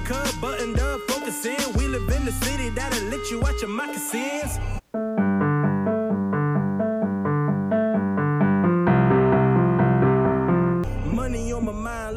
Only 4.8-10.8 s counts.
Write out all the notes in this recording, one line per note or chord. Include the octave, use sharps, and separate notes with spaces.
A3
G2
D3
G2
A3
G2
D3
G2
A3
G2
D3
G2
A3
G2
D3
G2
F3
C2
C3
C2
F3
C2
C3
C2
F3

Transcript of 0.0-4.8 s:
cut, buttoned up, focusing. We live in the city that'll let you out your moccasins.